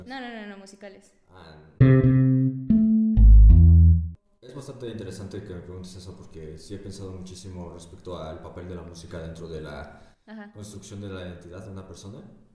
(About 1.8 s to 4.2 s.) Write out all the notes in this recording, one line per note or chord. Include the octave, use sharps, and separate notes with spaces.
C3
C3
A3
G#1
E2